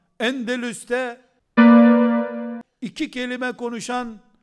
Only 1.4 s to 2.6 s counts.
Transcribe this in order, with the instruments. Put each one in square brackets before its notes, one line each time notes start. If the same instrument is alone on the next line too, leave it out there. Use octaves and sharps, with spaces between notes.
[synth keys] A#3 B4 D5